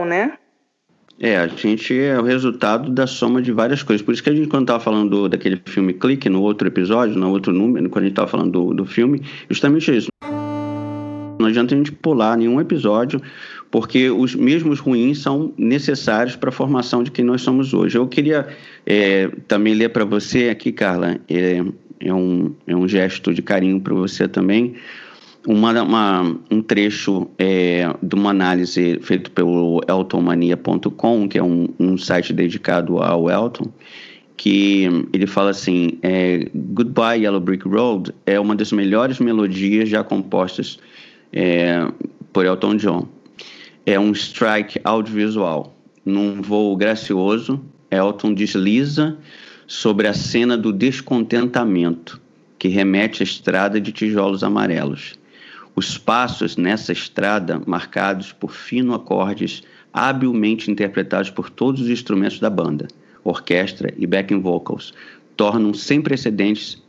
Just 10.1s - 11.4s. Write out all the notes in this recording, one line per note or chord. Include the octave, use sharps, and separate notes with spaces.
A2 D4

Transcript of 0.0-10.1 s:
né? É, a gente é o resultado da soma de várias coisas. Por isso que a gente, quando estava falando do- daquele filme Clique, no outro episódio, no outro número, quando a gente estava falando do, do filme, justamente isso.